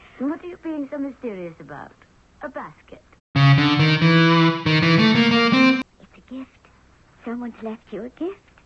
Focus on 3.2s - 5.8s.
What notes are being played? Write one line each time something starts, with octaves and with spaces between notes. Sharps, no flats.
C#3
D3
D#3
E3
D#3
E3
A3
A#3
A#3
C4